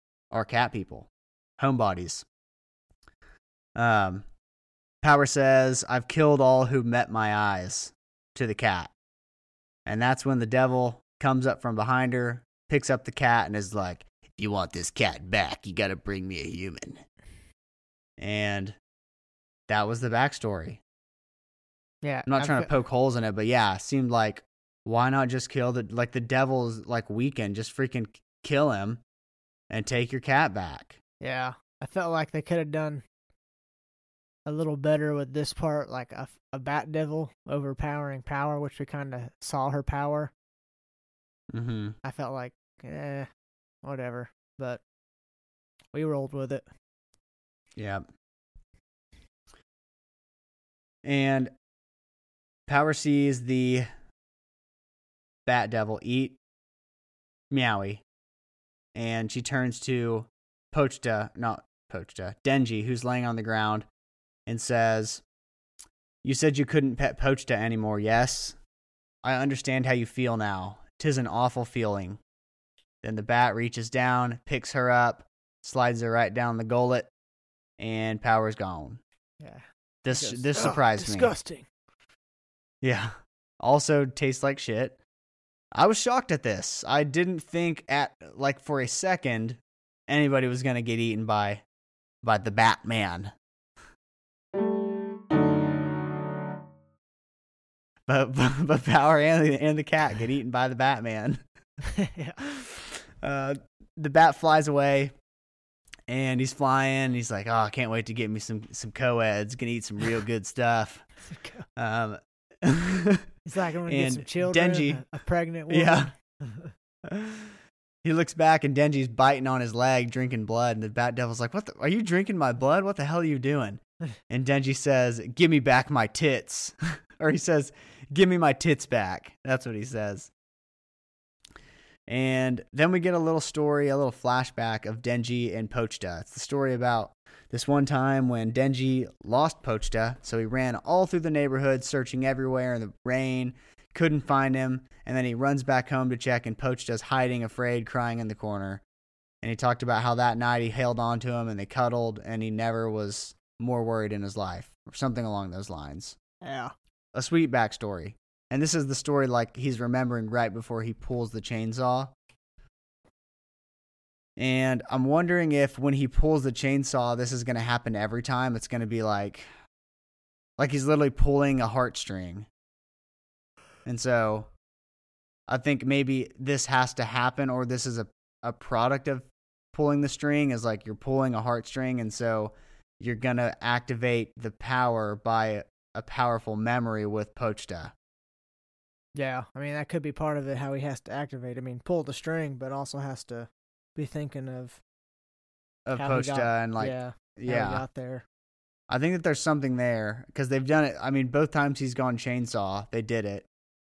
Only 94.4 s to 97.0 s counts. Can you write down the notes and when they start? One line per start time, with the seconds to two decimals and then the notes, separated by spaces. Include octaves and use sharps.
94.54 G3 A3
95.30 F#2 D3 A3 D#4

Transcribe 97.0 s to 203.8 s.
But but, but Power and the, and the cat get eaten by the Batman. yeah. Uh, the bat flies away, and he's flying. And he's like, "Oh, I can't wait to get me some some co-eds. Gonna eat some real good stuff." Um, It's like I'm gonna get some children. Denji- a, a pregnant woman. Yeah. He looks back and Denji's biting on his leg, drinking blood, and the Bat Devil's like, "What? The, are you drinking my blood? What the hell are you doing?" And Denji says, "Give me back my tits," or he says, "Give me my tits back." That's what he says. And then we get a little story, a little flashback of Denji and Pochita. It's the story about this one time when Denji lost Pochita, so he ran all through the neighborhood searching everywhere in the rain, couldn't find him, and then he runs back home to check, and Pochita's hiding, afraid, crying in the corner. And he talked about how that night he held on to him and they cuddled and he never was more worried in his life or something along those lines. Yeah. A sweet backstory. And this is the story like he's remembering right before he pulls the chainsaw. And I'm wondering if when he pulls the chainsaw, this is going to happen every time. It's going to be like, like he's literally pulling a heartstring. And so I think maybe this has to happen, or this is a, a product of pulling the string, is like you're pulling a heartstring. And so you're going to activate the power by a powerful memory with Pochita. Yeah. I mean, that could be part of it, how he has to activate. I mean, pull the string, but also has to be thinking of Of Pochita got- and like, yeah, yeah. got there. I think that there's something there because they've done it. I mean, both times he's gone chainsaw, they did it.